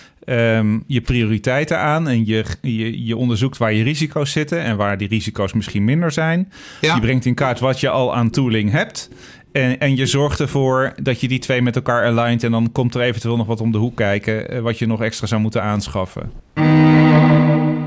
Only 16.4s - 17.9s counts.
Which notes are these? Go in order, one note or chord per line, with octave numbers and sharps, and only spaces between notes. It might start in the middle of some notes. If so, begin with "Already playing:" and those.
D#3 B3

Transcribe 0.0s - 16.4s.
Ehm, je prioriteiten aan en je, je, je, onderzoekt waar je risico's zitten en waar die risico's misschien minder zijn. Je brengt in kaart wat je al aan tooling hebt. En, en je zorgt ervoor dat je die twee met elkaar alignt. En dan komt er eventueel nog wat om de hoek kijken. Eh, wat je nog extra zou moeten aanschaffen.